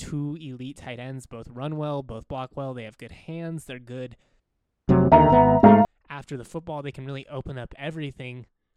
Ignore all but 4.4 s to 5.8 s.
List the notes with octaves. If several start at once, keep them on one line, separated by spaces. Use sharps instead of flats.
F1 C3 F#3
D#2 D3 D#3 E5 A#5
G#1 B3
G#2 G#3 A3 F5 A#5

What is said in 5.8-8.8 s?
after the football. They can really open up everything